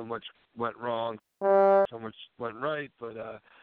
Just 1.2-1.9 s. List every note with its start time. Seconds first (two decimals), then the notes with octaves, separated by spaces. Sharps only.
1.42 G3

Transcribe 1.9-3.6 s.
so much went right, but uh,